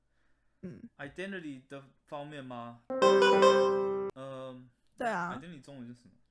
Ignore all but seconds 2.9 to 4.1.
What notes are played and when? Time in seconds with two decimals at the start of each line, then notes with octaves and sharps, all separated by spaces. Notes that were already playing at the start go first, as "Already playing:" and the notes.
Already playing: C4
3.02 G3 C5
3.22 B4
3.33 G3
3.42 C5